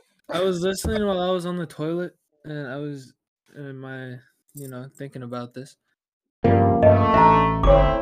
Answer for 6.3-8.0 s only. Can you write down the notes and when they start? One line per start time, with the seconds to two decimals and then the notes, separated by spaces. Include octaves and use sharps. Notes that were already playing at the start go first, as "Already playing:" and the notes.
6.44 G2 C#3 F3 G3 A#3
6.83 G2 A3 D#5
7.14 A1 D4 E5 A#5
7.63 G1 A3 C4 E4 C#5 D6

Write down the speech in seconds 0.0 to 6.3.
I was listening while I was on the toilet, and I was in my, you know, thinking about this.